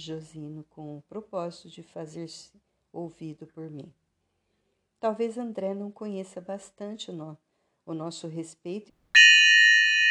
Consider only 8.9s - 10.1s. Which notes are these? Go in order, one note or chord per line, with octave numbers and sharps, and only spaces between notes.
A6 A#6 D#7 F7 F#7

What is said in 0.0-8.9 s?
Josino com o propósito de fazer-se ouvido por mim. Talvez André não conheça bastante o, no, o nosso respeito